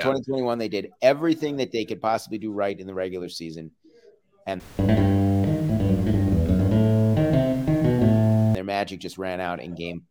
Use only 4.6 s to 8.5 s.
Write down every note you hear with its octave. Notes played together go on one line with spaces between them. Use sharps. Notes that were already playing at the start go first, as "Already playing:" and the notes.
G2
A2
G2
D#3
A2
G2
F#2
G2
A2
G2
F#2
E2
F#2
G2
A2
D#3
C3
D#3
B2
A2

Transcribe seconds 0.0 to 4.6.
Yeah. 2021, they did everything that they could possibly do right in the regular season, and